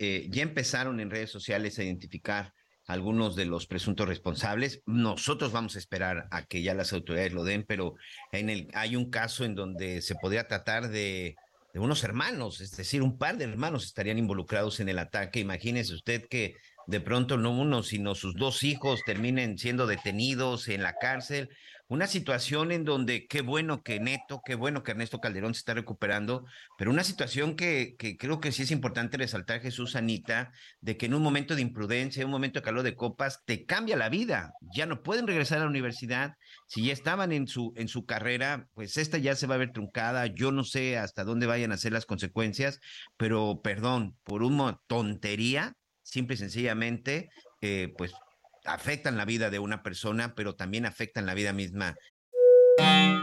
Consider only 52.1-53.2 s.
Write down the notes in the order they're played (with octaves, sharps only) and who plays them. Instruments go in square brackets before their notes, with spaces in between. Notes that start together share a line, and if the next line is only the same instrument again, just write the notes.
[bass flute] B4
[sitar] D#3 [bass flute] F#3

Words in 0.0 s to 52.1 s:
Eh, ya empezaron en redes sociales a identificar algunos de los presuntos responsables. Nosotros vamos a esperar a que ya las autoridades lo den, pero en el, hay un caso en donde se podría tratar de, de unos hermanos, es decir, un par de hermanos estarían involucrados en el ataque. Imagínese usted que de pronto no uno, sino sus dos hijos terminen siendo detenidos en la cárcel. Una situación en donde qué bueno que Neto, qué bueno que Ernesto Calderón se está recuperando, pero una situación que, creo que sí es importante resaltar, Jesús Anita, de que en un momento de imprudencia, en un momento de calor de copas, te cambia la vida. Ya no pueden regresar a la universidad. Si ya estaban en su, en su carrera, pues esta ya se va a ver truncada. Yo no sé hasta dónde vayan a ser las consecuencias, pero perdón, por una tontería, simple y sencillamente, eh, pues afectan la vida de una persona, pero también afectan la vida misma